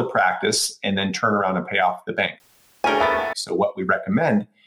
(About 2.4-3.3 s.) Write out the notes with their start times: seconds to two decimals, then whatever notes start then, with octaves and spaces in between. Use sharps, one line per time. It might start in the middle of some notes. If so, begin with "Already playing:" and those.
2.84 D2 C#4 D4 G#4 A#4 C#5 G5 G#5
3.00 A3 B3 E5 B5 A6